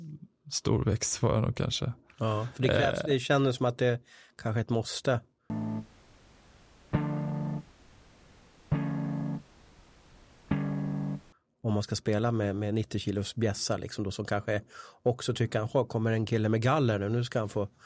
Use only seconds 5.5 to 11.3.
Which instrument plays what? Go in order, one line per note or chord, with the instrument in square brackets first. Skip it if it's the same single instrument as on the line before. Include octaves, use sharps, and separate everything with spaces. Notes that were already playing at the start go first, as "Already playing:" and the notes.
Already playing: [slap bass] A2 E3 A3 D4
D3 F3 A3 D4
D3 F3 A3 C#4
D3 G3 C#4